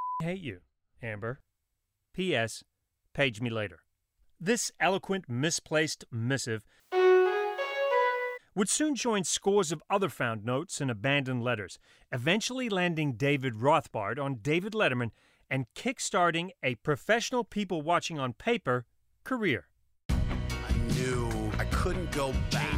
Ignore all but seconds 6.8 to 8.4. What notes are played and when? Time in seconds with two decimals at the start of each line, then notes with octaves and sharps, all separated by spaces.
6.92 F#4
7.26 G#4
7.58 C#5
7.91 B4